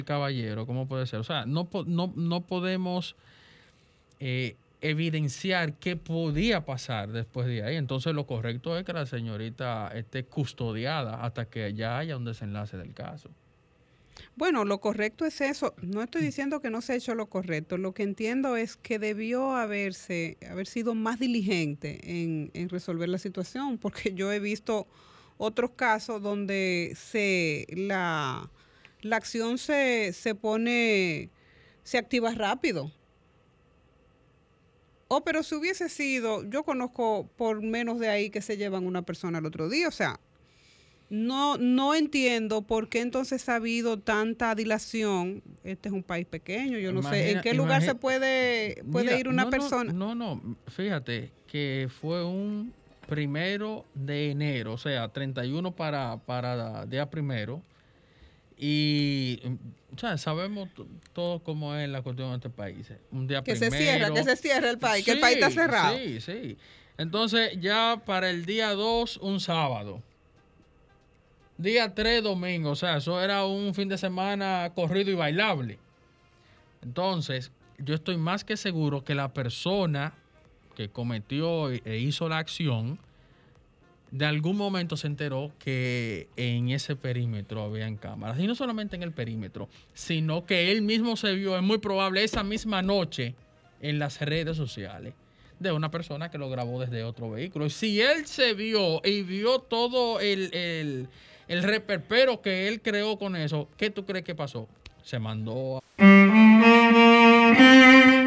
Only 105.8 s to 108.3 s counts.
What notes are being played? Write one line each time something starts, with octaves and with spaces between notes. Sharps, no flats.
G3
A3
A#3
A#3
C4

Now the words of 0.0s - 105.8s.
caballero, ¿cómo puede ser? O sea, no, no, no podemos eh, evidenciar qué podía pasar después de ahí. Entonces lo correcto es que la señorita esté custodiada hasta que ya haya un desenlace del caso. Bueno, lo correcto es eso. No estoy diciendo que no se ha hecho lo correcto. Lo que entiendo es que debió haberse, haber sido más diligente en, en resolver la situación, porque yo he visto otros casos donde se la, la acción se, se pone, se activa rápido. Oh, pero si hubiese sido, yo conozco por menos de ahí que se llevan una persona al otro día, o sea, no, no entiendo por qué entonces ha habido tanta dilación. Este es un país pequeño, yo no sé en qué lugar se puede, puede Mira, ir una no, no, persona. No, no, fíjate que fue un primero de enero, o sea, 31 para, para día primero. Y mm, o sea, sabemos todo cómo es la cuestión de este país. Un día que se cierra, que se cierra el país, que el país está cerrado. Sí, sí. Entonces, ya para el día 2, un sábado. Día 3, domingo. O sea, eso era un fin de semana corrido y bailable. Entonces, yo estoy más que seguro que la persona que cometió e hizo la acción, de algún momento se enteró que en ese perímetro habían cámaras. Y no solamente en el perímetro, sino que él mismo se vio, es muy probable, esa misma noche en las redes sociales de una persona que lo grabó desde otro vehículo. Y si él se vio y vio todo el, el, el reperpero que él creó con eso, ¿qué tú crees que pasó? Se mandó